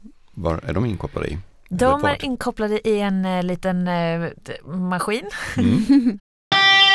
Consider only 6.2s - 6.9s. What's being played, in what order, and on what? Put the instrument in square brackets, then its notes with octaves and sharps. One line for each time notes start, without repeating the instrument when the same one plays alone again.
[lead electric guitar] G4